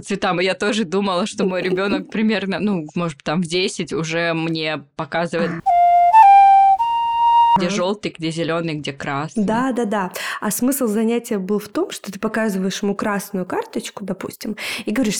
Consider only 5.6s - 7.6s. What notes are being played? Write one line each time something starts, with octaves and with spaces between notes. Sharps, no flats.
G5
F5
A5
G5
A#5